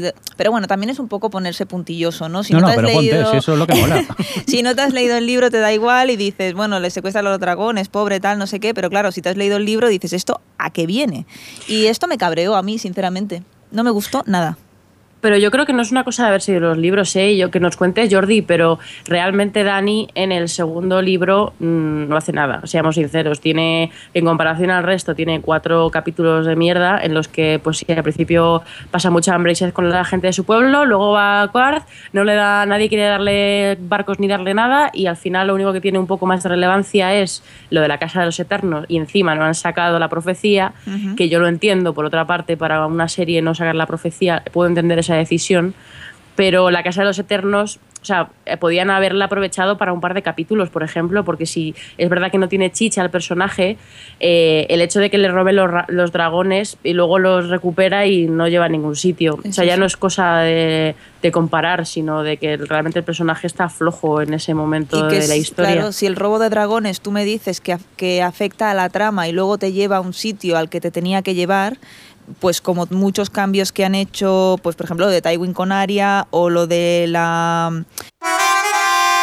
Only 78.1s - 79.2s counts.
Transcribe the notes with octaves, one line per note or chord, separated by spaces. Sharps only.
E4 F#4
F4 G4
G4
G#4
F4 G4